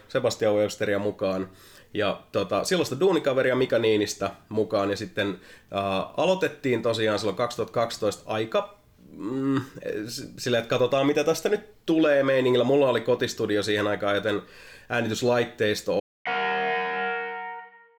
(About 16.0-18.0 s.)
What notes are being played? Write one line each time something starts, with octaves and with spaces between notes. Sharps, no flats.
A#4 F#5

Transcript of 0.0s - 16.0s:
Sebastian Websteria mukaan ja tota, silloista duunikaveria Mika Niinistä mukaan ja sitten uh, aloitettiin tosiaan silloin 2012 aika mm, s- silleen, että katsotaan mitä tästä nyt tulee meiningillä. Mulla oli kotistudio siihen aikaan, joten äänityslaitteisto